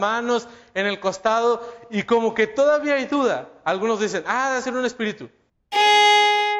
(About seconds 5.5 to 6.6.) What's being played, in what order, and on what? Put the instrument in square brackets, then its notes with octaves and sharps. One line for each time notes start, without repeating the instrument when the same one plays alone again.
[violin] G#4